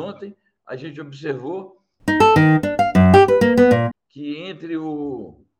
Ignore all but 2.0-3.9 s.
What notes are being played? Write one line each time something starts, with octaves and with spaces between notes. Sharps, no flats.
D#4
A4
D#3
D4
F5
F#2
G4
B4
A#3
B3
A#2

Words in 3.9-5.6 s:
que entre o,